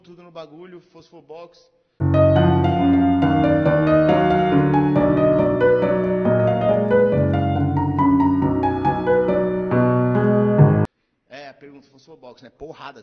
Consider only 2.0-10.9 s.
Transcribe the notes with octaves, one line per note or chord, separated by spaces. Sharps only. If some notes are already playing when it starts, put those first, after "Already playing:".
Already playing: F#1
D#5
F3 F#5
F5
F#2
F5
D#2 F5
D5
D#2 D5
D#5
F#3 F5
F5
D3
G#5
B1 D5
D#5
B1 D5
B4
F#3 D5
D5
A#2 D#5
D#5
F5
D#5
G#3 D5
B4
F#1 D5
F5
D3 F#5
A#5
F#2 B5
A#5
B1 A#5
G#5
B1 G#5
B4
F#3 D5
B2
G#3
G#1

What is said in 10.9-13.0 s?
É, a pergunta Fosfobox, né? Porrada,